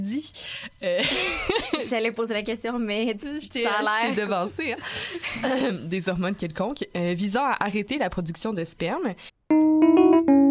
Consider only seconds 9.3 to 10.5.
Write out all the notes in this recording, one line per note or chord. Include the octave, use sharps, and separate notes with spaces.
D#4
E4
F#4
E4
C#4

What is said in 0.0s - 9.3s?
dit. Euh, J'allais poser la question, mais ça a l'air. devancé. hein. Euh, des hormones quelconques euh, visant à arrêter la production de sperme.